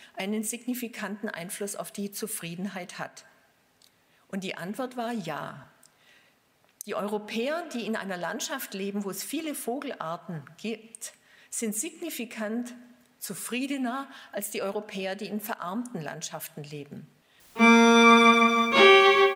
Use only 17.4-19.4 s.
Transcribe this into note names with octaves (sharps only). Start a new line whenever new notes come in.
A#3 D6
G4 C#5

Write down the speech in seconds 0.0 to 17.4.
einen signifikanten Einfluss auf die Zufriedenheit hat. Und die Antwort war ja. Die Europäer, die in einer Landschaft leben, wo es viele Vogelarten gibt, sind signifikant zufriedener als die Europäer, die in verarmten Landschaften leben.